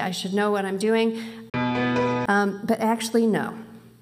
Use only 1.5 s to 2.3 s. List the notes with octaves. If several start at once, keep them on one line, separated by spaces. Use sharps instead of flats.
B2
B3
B4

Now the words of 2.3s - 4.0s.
Um, but actually, no.